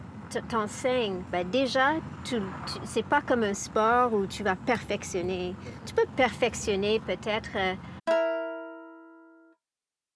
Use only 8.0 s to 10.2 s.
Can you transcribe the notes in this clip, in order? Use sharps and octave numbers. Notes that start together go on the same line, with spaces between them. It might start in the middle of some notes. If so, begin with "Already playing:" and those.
E4 A#4